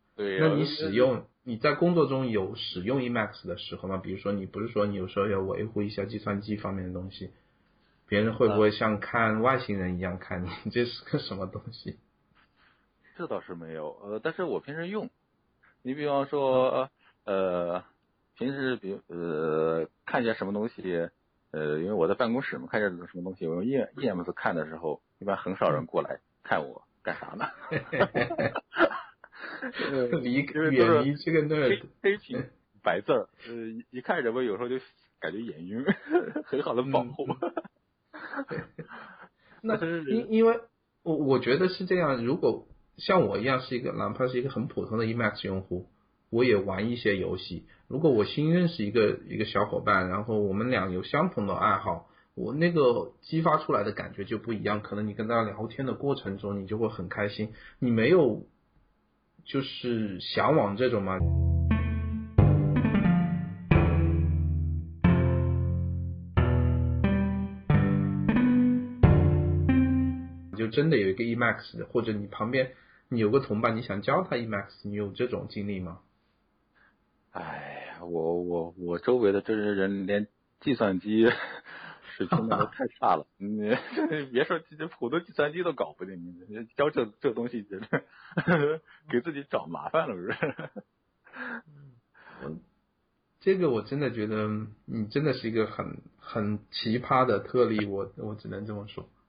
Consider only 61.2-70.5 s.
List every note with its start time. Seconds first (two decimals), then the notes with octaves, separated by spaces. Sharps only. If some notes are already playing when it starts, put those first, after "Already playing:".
Already playing: E2 C3
61.71 A3
62.38 G2 D3
62.76 B3
62.84 A3
62.94 G3
63.04 F3
63.71 E2 D3 E3
65.04 F2 C3 F3
66.37 E2 B2
67.04 G3
67.70 G2 D3
68.29 A3
68.36 B3
69.03 F2 D3
69.69 C4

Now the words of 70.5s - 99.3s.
就真的有一个 Emacs 的，或者你旁边 你有个同伴，你想教他 Emacs，你有这种经历吗？哎呀，我我我周围的这些人连计算机。水平都太差了， 你别说这普通计算机都搞不定，你教这这东西，觉 得给自己找麻烦了，不是？嗯，这个我真的觉得你真的是一个很很奇葩的特例，我我只能这么说，